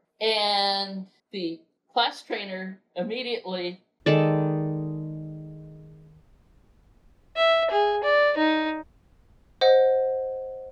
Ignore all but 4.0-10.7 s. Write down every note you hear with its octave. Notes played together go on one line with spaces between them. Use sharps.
D#3 G#3 A4 D5
E5
G#4
D5
D#4
C5 D#5 F#5